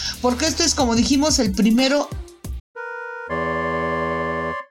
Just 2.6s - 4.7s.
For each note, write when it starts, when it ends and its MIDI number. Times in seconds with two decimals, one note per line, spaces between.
2.76 3.27 70
2.76 3.27 71
3.29 4.51 40
3.29 4.60 73
3.29 4.60 74
3.29 4.60 84